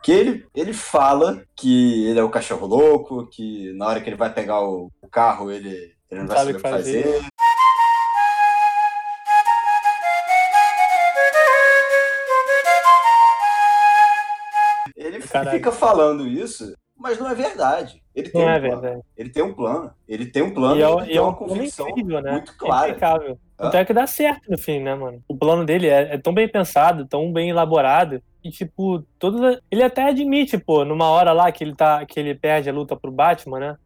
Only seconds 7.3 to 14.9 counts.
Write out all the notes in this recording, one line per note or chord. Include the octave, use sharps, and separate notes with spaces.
A#5
C6
A#5
G#5
G#5
A#5
G#5
G#5
F5
F#5
G#5
F#5
F#5
F5
C#5
D#5
C5
C#5
C#5
C5
C#5
F5
C6
A#5
G#5
G#5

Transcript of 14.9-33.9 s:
Ele Caralho. fica falando isso, mas não é verdade. Ele tem Não um é plano. verdade. Ele tem um plano. Ele tem um plano E é, ele é uma um convicção incrível, né? muito É clara. impecável. Hã? Até que dá certo no fim, né, mano? O plano dele é, é tão bem pensado, tão bem elaborado. E, tipo, todas. Ele até admite, pô, numa hora lá que ele tá. que ele perde a luta pro Batman, né?